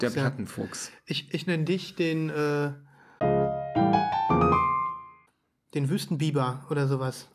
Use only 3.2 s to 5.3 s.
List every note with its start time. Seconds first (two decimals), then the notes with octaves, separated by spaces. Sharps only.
3.21 C#2 C#3 F3 G#3 D#5 F5
3.75 A2 E3 G3 F5 G5
3.93 F#5 G#5
4.12 G5 A5
4.29 E2 C#3 F3 A#3 D6
4.41 D#6
4.52 C6 D6